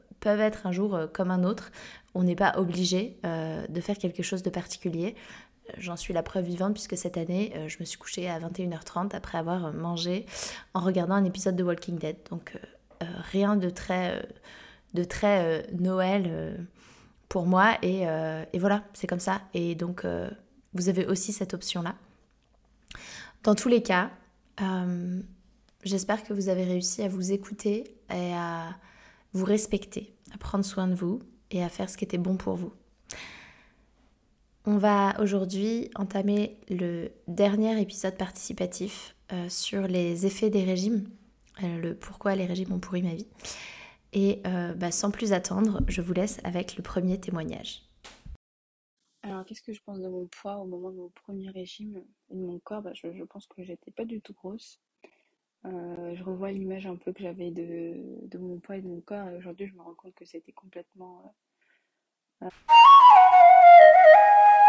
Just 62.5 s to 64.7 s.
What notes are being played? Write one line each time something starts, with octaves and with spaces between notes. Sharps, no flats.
A#5
C#6
B5
G#5
F#5
F#5
F5
F#5
F5
D#5
F#5
D#5
G#5